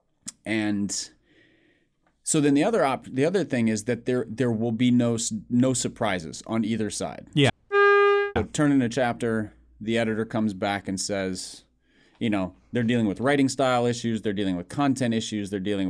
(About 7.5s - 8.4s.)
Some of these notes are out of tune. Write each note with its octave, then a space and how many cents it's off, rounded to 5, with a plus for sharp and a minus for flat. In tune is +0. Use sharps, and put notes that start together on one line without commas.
G#4 -45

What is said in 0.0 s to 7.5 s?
and so then the other op- the other thing is that there there will be no no surprises on either side. Yeah.